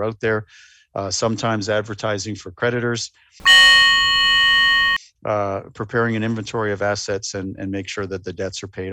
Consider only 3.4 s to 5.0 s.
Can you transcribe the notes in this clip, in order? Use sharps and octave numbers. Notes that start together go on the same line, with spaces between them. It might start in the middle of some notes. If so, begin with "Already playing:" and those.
C#6 A#6 F#7 G7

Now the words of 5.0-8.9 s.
uh, preparing an inventory of assets and, and make sure that the debts are paid